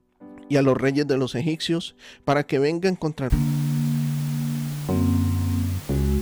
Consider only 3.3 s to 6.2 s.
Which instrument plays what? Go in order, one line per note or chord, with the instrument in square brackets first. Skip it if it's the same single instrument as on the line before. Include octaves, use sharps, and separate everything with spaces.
[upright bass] D3 [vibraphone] A#3
[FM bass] F#2 [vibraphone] F#3 A#3 C4
[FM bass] C#2 [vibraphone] G#3 F#4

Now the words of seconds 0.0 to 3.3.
y a los reyes de los egipcios para que vengan contra